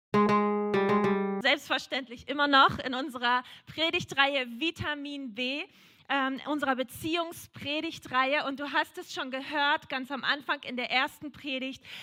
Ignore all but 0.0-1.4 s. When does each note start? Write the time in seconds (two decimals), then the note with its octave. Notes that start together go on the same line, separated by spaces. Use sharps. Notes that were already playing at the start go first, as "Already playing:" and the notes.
0.14 G#3
0.29 G#3
0.74 G3
0.89 G#3
1.04 G3